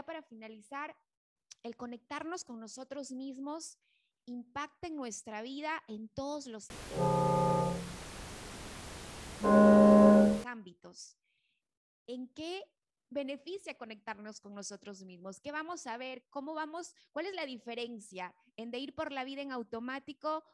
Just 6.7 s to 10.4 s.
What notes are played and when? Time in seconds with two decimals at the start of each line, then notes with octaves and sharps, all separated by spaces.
6.89 D#2 C#3 F3
9.42 D#2 C#3 G#3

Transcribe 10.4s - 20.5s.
ámbitos. ¿En qué beneficia conectarnos con nosotros mismos? ¿Qué vamos a ver? ¿Cómo vamos? ¿Cuál es la diferencia en de ir por la vida en automático